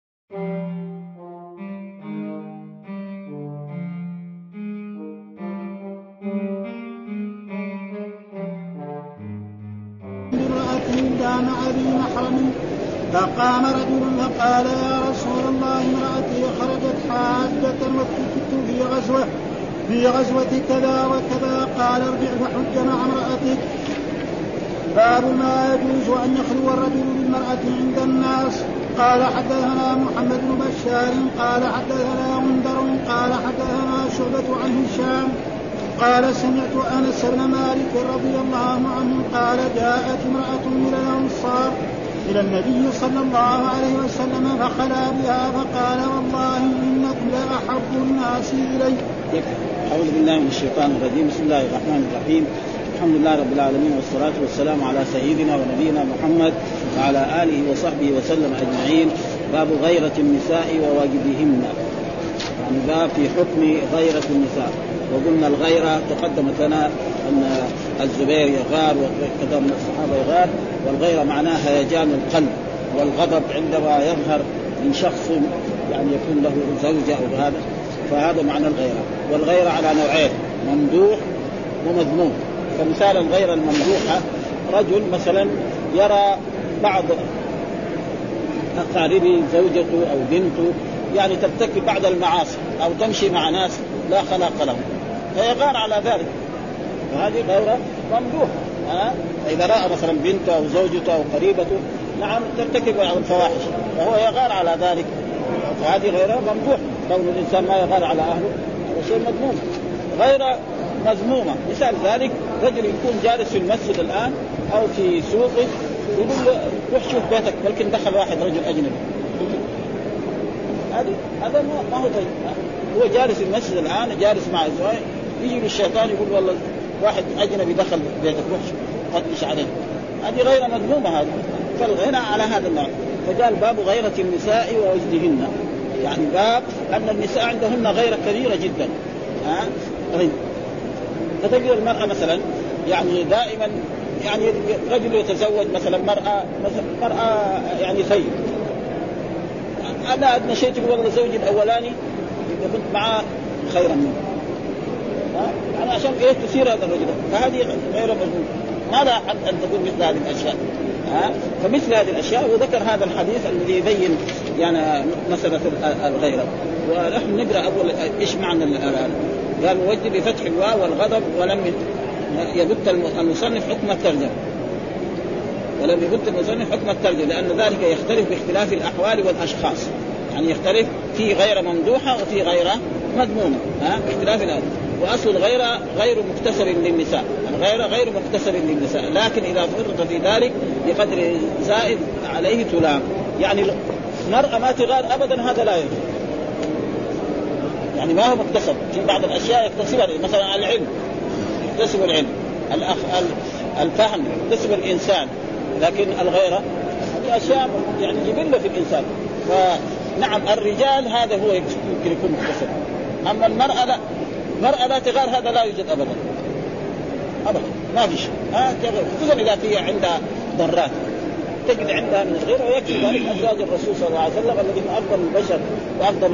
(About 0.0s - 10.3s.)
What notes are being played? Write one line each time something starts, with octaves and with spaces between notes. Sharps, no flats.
F3 G3
F3
G3
D#3 G#3
G3
D3
F3
G#3
D#3
F3 G3
G3
G3 G#3
A#3
G#3
G3 G#3
G#3
F3 G3
D3
G#2
G#2
G2 C3